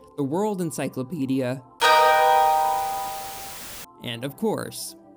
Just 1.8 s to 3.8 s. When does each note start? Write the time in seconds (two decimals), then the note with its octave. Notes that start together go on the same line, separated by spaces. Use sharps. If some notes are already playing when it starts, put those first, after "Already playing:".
1.82 A#4 B4 D#5 G5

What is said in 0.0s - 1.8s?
The World Encyclopedia,